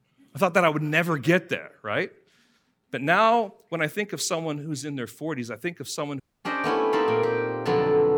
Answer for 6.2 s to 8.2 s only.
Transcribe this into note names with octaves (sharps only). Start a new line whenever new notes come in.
C#4 D4 G4 C5 D#5
A3 B3 C#4 E4
C4 D#4 G4 A4 F5 B5
A#2
G4
F2 B2 D3 F#3 B3 A4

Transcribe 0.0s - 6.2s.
I thought that I would never get there, right? But now, when I think of someone who's in their 40s, I think of someone